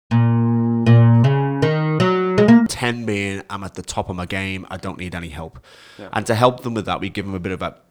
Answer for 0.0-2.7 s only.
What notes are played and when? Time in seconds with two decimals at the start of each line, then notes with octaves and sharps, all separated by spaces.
0.11 A#2
0.86 A#2
1.24 C#3
1.62 D#3
2.00 F#3
2.38 G#3
2.48 A#3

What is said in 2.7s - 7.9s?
ten being I'm at the top of my game. I don't need any help. And to help them with that, we give them a bit of a